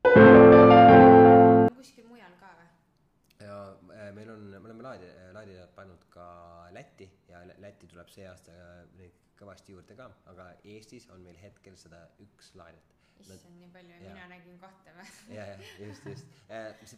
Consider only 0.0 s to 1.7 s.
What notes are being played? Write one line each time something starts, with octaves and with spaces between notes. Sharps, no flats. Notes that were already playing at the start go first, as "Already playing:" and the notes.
B4
A2 F3 A3 C4 C5
D5
D5
F5
A2 F3 A3 C4 G5
F5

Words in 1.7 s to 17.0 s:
on kuskil mujal ka või? ja äh, meil on, me oleme laadi, laadijad pannud ka Lätti ja Lä- Lätti tuleb see aasta äh, neid kõvasti juurde ka, aga Eestis on meil hetkel sada üks laadijat. issand, nii palju, jaa. mina nägin kahte või? ja, ja just, just. see